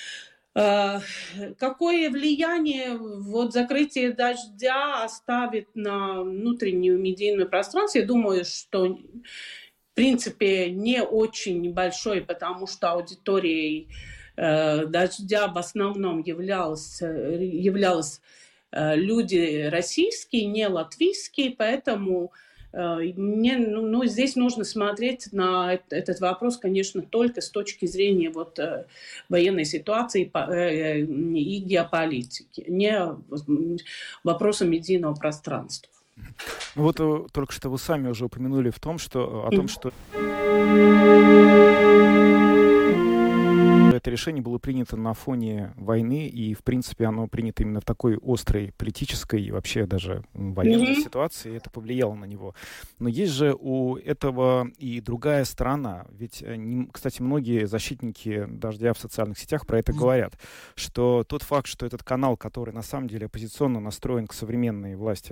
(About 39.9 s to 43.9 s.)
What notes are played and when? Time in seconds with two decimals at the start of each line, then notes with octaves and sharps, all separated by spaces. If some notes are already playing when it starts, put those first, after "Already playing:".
40.14 G#3 D4 G#4
43.03 F3 A#3 F4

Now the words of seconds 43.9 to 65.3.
это решение было принято на фоне войны, и, в принципе, оно принято именно в такой острой политической и вообще даже военной mm-hmm. ситуации, и это повлияло на него. Но есть же у этого и другая сторона. Ведь, э, кстати, многие защитники «Дождя» в социальных сетях про это mm-hmm. говорят, что тот факт, что этот канал, который на самом деле оппозиционно настроен к современной власти